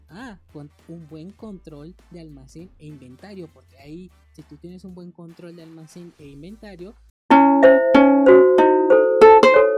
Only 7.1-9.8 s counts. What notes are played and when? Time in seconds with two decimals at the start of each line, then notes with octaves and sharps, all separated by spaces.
7.30 C#4 E4
7.63 C5 E5
7.94 C#4 D#4
8.26 F#4 C5
8.58 D#4 E4
8.90 A4 C5
9.21 D#4 A4
9.43 C5
9.54 A4 C#5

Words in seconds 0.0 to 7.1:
Ah, con un buen control de almacén e inventario, porque ahí si tú tienes un buen control de almacén e inventario,